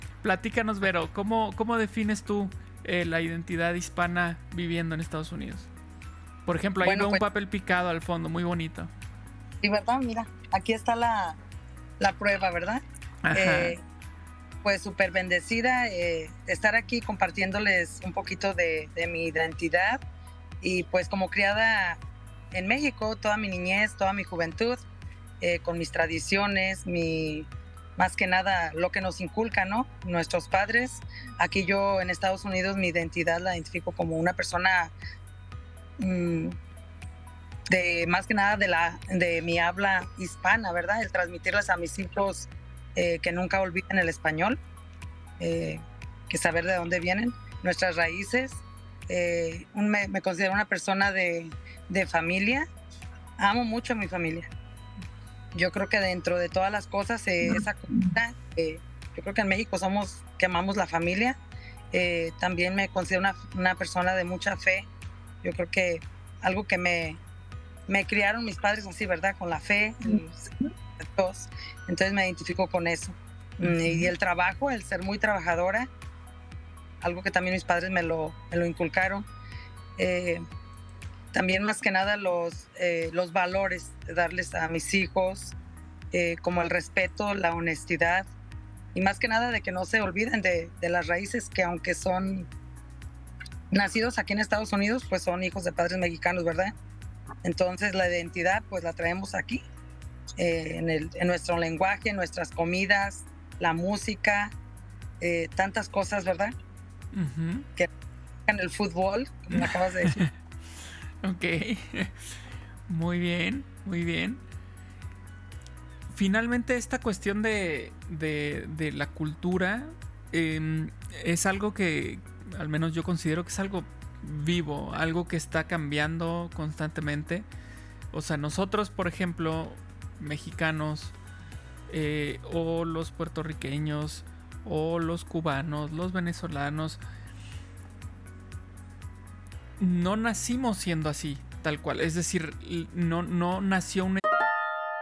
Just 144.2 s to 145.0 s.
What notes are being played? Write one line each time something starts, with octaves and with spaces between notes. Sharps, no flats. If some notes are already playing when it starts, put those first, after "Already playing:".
D#5
F5
A5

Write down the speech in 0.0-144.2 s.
Platícanos, Vero, ¿cómo, cómo defines tú eh, la identidad hispana viviendo en Estados Unidos? Por ejemplo, ahí veo un pues papel picado al fondo, muy bonito. Sí, ¿verdad? Mira, aquí está la, prueba, ¿verdad? Eh, pues súper bendecida eh, estar aquí compartiéndoles un poquito de, de, mi identidad y pues como criada en México, toda mi niñez, toda mi juventud, con mis tradiciones, mi, más que nada lo que nos inculca, ¿no? Nuestros padres. Aquí yo en Estados Unidos mi identidad la identifico como una persona mm, de más que nada de la de mi habla hispana, ¿verdad? El transmitirles a mis hijos eh, que nunca olviden el español, eh, que saber de dónde vienen, nuestras raíces. Eh, me, considero una persona de, de familia. Amo mucho a mi familia yo creo que dentro de todas las cosas, eh, esa cultura, eh, yo creo que en México somos, que amamos la familia, eh, también me considero una, una, persona de mucha fe. Yo creo que algo que me, me criaron mis padres así, ¿verdad? Con la fe, entonces me identifico con eso. Mm, y el trabajo, el ser muy trabajadora, algo que también mis padres me lo, me lo inculcaron también más que nada los, eh, los valores de darles a mis hijos, eh, como el respeto, la honestidad y más que nada de que no se olviden de, de, las raíces que aunque son nacidos aquí en Estados Unidos, pues son hijos de padres mexicanos, ¿verdad? Entonces la identidad pues la traemos aquí, eh, en, el, en, nuestro lenguaje, nuestras comidas, la música, tantas cosas, ¿verdad? Que en el fútbol, como acabas de decir. Ok. Muy bien, muy bien. finalmente esta cuestión de, de, la cultura em, es algo que al menos yo considero que es algo vivo, algo que está cambiando constantemente. O sea, nosotros, por ejemplo, mexicanos, eh, o los puertorriqueños, o los cubanos, los venezolanos, no nacimos siendo así, tal cual. Es decir, no, no nació una